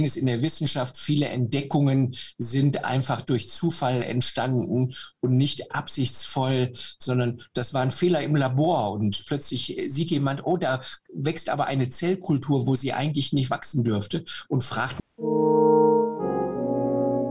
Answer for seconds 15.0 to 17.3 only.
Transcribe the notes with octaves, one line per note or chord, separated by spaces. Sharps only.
D#3 A3 A#4
C#2 F#3 C4 G#4
A#1 B2 C#4 G#4